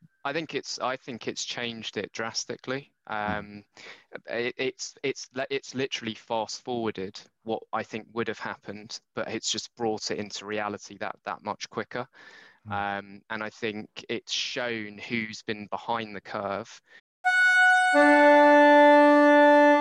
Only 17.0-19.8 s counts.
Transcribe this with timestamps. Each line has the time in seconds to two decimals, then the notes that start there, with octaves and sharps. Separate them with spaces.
17.25 F#5
17.95 D4